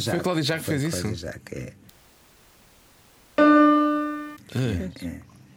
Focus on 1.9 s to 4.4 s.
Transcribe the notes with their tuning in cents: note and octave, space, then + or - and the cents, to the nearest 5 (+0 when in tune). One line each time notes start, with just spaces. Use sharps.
D4 +25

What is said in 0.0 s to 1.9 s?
Jacques. Foi a Cláudia Jacques que fez isso? Cláudia Jacques, é.